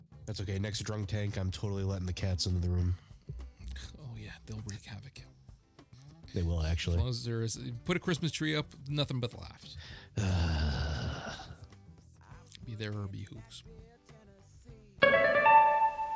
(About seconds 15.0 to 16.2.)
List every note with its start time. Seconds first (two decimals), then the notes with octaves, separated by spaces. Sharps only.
15.03 C#5
15.14 E5
15.24 D5
15.35 D5
15.46 A5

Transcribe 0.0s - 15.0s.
that's okay. Next drunk tank, I'm totally letting the cats into the room. Oh yeah, they'll wreak havoc. They will actually. As actually. long as there is, put a Christmas tree up, nothing but laughs. be there or be who's.